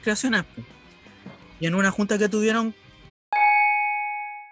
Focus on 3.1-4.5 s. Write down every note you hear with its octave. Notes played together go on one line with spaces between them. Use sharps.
G#5 C#7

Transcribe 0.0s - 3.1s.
creaciones. Y en una junta que tuvieron